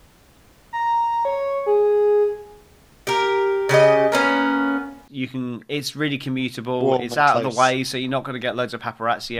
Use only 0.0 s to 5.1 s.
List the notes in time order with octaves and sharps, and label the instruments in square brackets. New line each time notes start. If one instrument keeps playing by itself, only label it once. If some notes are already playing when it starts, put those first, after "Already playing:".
[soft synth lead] A#5
C#5
G#4
[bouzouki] G4 A#4
C#3 G4 A#4 D#5
A#3 B3 C#4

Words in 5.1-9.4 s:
You can. It's really commutable. Warm it's out of the way, so you're not going to get loads of paparazzi